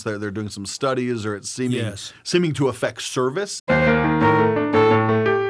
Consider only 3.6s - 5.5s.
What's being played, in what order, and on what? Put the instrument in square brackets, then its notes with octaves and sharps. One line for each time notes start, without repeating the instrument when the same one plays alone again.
[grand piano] D#2 [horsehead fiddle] C5
[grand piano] A#3
D#3
[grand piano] A2 [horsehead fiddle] A#4
[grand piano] A3
D4
[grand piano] A2 [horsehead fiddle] A4
[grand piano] A2
A3
G4